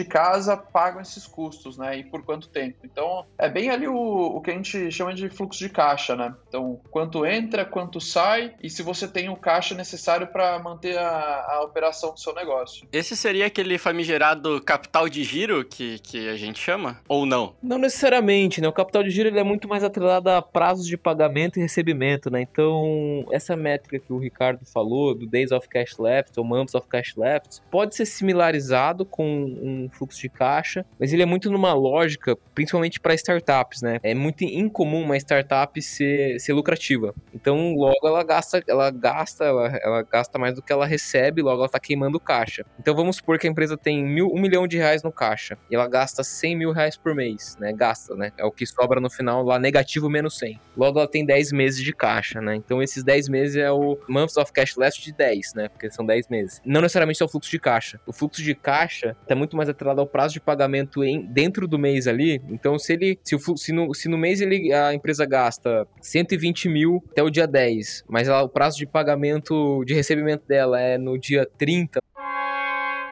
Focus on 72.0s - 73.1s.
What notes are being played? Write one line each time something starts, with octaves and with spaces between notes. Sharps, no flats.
C#4 C5 C#5 G#5 C6 C#6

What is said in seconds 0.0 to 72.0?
casa pagam esses custos, né? E por quanto tempo. Então, é bem ali o, o que a gente chama de fluxo de caixa, né? Então, quanto entra, quanto sai e se você tem o caixa necessário para manter a, a operação do seu negócio. Esse seria aquele famigerado capital de giro que, que a gente chama? Ou não? Não necessariamente, né? O capital de giro ele é muito mais atrelado a prazos de pagamento e recebimento, né? Então, essa essa métrica que o Ricardo falou, do Days of Cash Left ou Months of Cash Left, pode ser similarizado com um fluxo de caixa, mas ele é muito numa lógica, principalmente para startups, né? É muito incomum uma startup ser, ser lucrativa. Então, logo ela gasta, ela gasta, ela, ela gasta mais do que ela recebe, logo ela está queimando caixa. Então, vamos supor que a empresa tem mil, um milhão de reais no caixa e ela gasta 100 mil reais por mês, né? Gasta, né? É o que sobra no final lá, negativo menos 100. Logo ela tem 10 meses de caixa, né? Então, esses 10 meses é o Months of Cash Left de 10, né? Porque são 10 meses. Não necessariamente é o fluxo de caixa. O fluxo de caixa tá muito mais atrelado ao prazo de pagamento em, dentro do mês ali. Então, se ele. Se, o, se, no, se no mês ele, a empresa gasta 120 mil até o dia 10, mas ela, o prazo de pagamento, de recebimento dela é no dia 30,